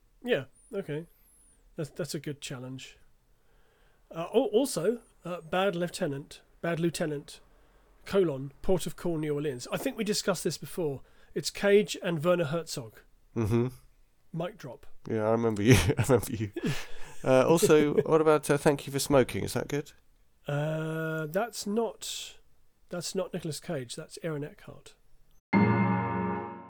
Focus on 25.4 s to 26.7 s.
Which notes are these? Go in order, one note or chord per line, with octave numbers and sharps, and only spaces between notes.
F#2 A#2 G#3 C7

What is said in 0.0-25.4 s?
Yeah. Okay. That's that's a good challenge. Uh, also, uh, Bad Lieutenant, Bad Lieutenant, colon Port of Call, New Orleans. I think we discussed this before. It's Cage and Werner Herzog. Mm hmm Mic drop. Yeah, I remember you. I remember you. Uh, also, what about uh, Thank You for Smoking? Is that good? Uh, that's not. That's not Nicolas Cage. That's Aaron Eckhart.